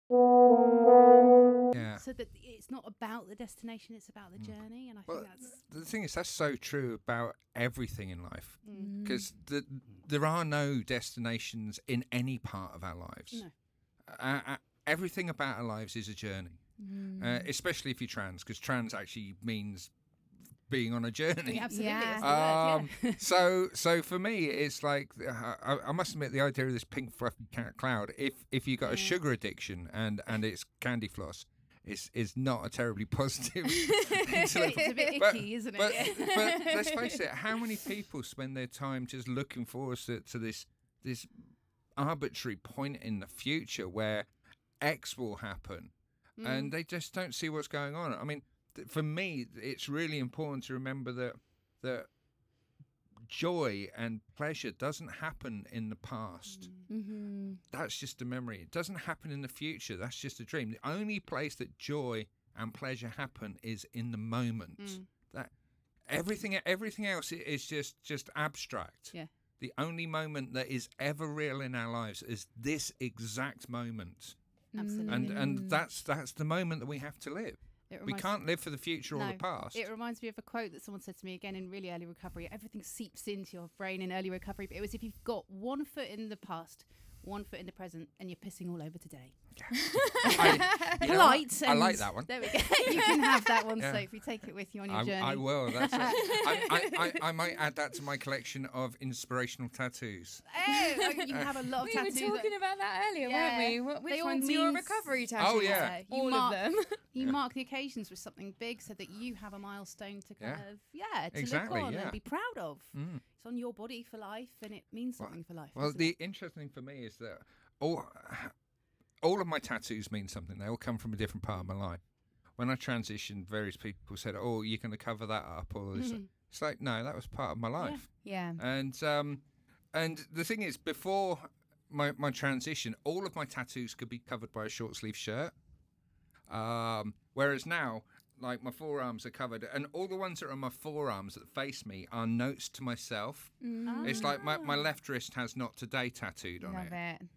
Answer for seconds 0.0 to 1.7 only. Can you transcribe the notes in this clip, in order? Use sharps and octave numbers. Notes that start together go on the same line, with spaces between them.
B3
A#3
B3
B3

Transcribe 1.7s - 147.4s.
Yeah. So that it's not about the destination; it's about the journey. And I Well, think that's the thing is, that's so true about everything in life Mm. because the, there are no destinations in any part of our lives. No. Uh, uh, everything about our lives is a journey, Mm. uh, especially if you're trans, because trans actually means being on a journey. absolutely Yeah. that's word, Um, yeah. so, so for me, it's like uh, I, I must admit the idea of this pink fluffy cat cloud. If if you got a sugar addiction and and it's candy floss, is is not a terribly positive. it's a bit But- icky, isn't it? But, but let's face it, how many people spend their time just looking forward to, to this this arbitrary point in the future where X will happen, Mm. and they just don't see what's going on. I mean, th- for me, it's really important to remember that that joy and pleasure doesn't happen in the past. Mm-hmm. That's just a memory. It doesn't happen in the future. That's just a dream. The only place that joy and pleasure happen is in the moment. Mm. That everything everything else is just just abstract. Yeah. The only moment that is ever real in our lives is this exact moment. Absolutely. And and that's that's the moment that we have to live. We can't live for the future or the past. It reminds me of a quote that someone said to me again in really early recovery. Everything seeps into your brain in early recovery, but it was if you've got one foot in the past, one foot in the present, and you're pissing all over today. I, you know Polite. I like that one. There we go. you can have that one, Yeah. Sophie. Take it with you on your I, journey. I will. That's it. I, I, I, I might add that to my collection of inspirational tattoos. Oh, you can have a lot of tattoos. We were tattoos. talking about that earlier, Yeah. weren't we? What, They which all one's your mean- recovery tattoo? Oh, yeah. You all mark- of them. you mark the occasions with something big so that you have a milestone to kind Yeah. of yeah to Exactly, look on yeah. Mm. and be proud of. It's on your body for life, and it means something for life. Well, the it? interesting thing for me is that all all of my tattoos mean something. They all come from a different part of my life. When I transitioned, various people said, "Oh, you're going to cover that up," or this. It's like, no, that was part of my life. Yeah. And um, and the thing is, before my my transition, all of my tattoos could be covered by a short sleeve shirt. Um, whereas now, like my forearms are covered, and all the ones that are on my forearms that face me are notes to myself. It's like my, my left wrist has "Not Today" tattooed on Love it.